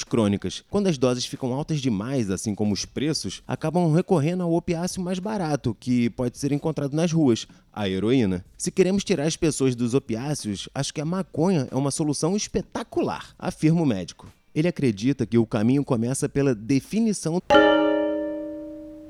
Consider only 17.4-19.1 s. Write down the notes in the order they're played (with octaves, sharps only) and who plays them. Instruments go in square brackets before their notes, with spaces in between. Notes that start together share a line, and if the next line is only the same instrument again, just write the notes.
[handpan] D#4 D5 [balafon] G#4 C#5 G#5